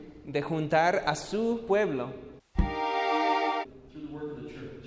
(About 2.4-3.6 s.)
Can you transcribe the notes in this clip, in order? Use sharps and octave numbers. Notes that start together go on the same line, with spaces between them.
D4 D#4 G4 A#4 F5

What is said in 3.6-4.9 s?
through the work of the church.